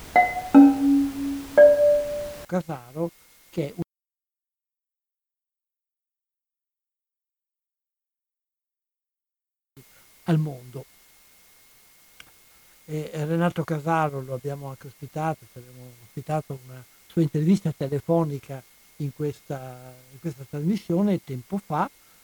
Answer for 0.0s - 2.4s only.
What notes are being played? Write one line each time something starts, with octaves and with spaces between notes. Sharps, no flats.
F#5
C#4
D5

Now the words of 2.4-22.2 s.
Casaro che è un al mondo. E Renato Casaro lo abbiamo anche ospitato, abbiamo ospitato una sua intervista telefonica in questa, in questa trasmissione tempo fa